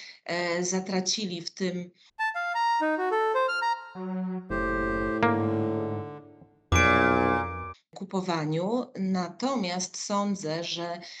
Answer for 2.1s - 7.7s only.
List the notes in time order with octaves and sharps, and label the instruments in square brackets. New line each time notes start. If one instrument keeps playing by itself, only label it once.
[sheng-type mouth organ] A5
F5
A#5
D#4
F#4
A4
C5
F6
A#5
[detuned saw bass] F#3
[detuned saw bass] F#1 [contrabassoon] A2 [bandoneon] G4 C5
[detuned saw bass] G#2 [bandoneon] D3 [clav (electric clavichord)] A#3
[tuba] B1 [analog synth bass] F2 [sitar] A#2 [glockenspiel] D6 D7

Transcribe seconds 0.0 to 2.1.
e, zatracili w tym